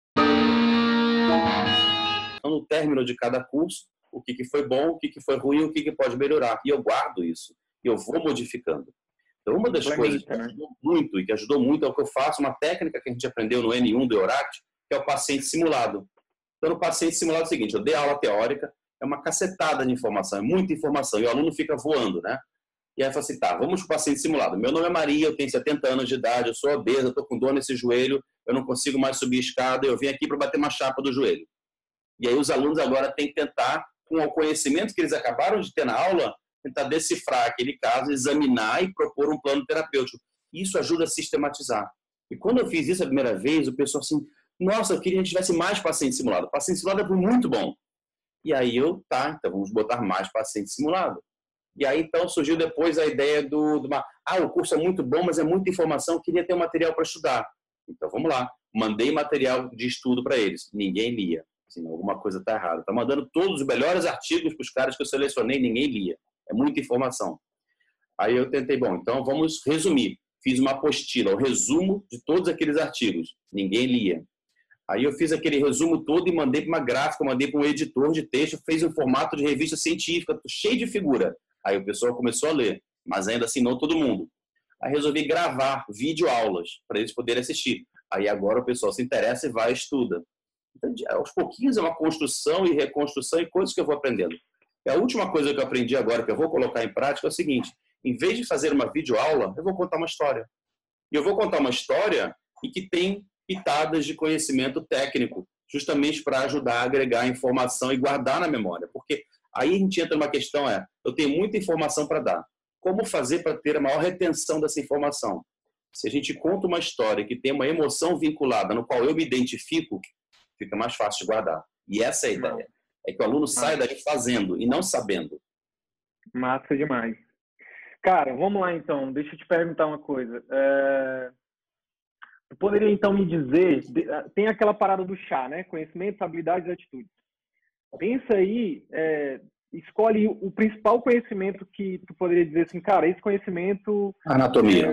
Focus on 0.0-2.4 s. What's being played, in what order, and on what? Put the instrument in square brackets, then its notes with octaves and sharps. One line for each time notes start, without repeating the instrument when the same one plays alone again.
[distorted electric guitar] A#3 G5 [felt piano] D4 A4 D#6
[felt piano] E4 G#5
[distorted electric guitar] G#2
G#4
[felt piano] E7